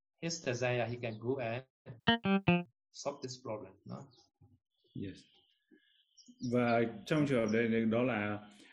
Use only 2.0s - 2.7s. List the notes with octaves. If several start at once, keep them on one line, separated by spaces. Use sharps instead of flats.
A#3
G3
F3